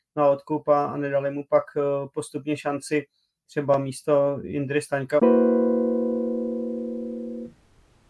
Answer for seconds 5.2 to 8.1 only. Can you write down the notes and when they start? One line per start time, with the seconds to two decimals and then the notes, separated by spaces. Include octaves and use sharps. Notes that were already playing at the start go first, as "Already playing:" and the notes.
5.22 A#3 E4 F#4 B4 C5